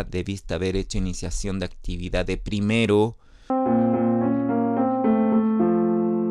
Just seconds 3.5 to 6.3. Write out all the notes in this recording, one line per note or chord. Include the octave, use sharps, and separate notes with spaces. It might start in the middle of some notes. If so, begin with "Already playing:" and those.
Already playing: C4
A#2
A#2
C#4
A#3
C4
A3
A3
F3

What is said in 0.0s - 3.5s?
debiste haber hecho iniciación de actividad de primero